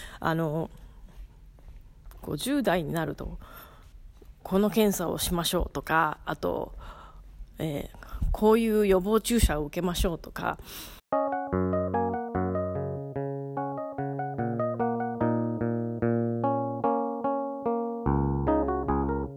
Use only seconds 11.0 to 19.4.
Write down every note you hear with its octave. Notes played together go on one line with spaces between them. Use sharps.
C#4 D#5
F#5
F#2
D#5
A#3 G#5
F#5
F#2 F#5
D#5
C#3
C#3
C#4 F#5
D#5
C#3 F#5
F#5
A#2 F#5
D#5
A#3 F#5
F#5
A#2 D#4
A#2
A#2
C#4
A#3 C#4
C#4
A#3
C#2
C#3 D#4
F#4
C#2 G#4
A#4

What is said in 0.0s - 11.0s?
あの、50代になると、この検査をしましょうとか、あと、えー、こういう予防注射を受けましょうとか、